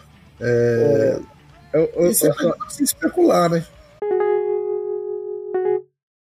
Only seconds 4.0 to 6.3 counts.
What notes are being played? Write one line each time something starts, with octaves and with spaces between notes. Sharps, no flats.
G#4
F#4
G#4
F#4
G#4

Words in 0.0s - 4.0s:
É, eu, eu, isso eu, é só, especular, né?